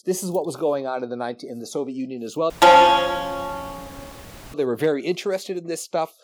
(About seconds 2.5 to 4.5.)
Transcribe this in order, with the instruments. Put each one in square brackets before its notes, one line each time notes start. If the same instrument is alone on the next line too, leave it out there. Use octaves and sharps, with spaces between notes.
[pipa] F3 C#4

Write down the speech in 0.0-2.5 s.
This is what was going on in the 19, in the Soviet Union as well.